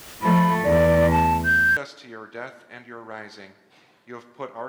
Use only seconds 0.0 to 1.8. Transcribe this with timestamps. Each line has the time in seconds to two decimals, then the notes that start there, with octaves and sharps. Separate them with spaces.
0.22 F3 A3 B5
0.64 E2 D5
1.11 A5
1.45 G6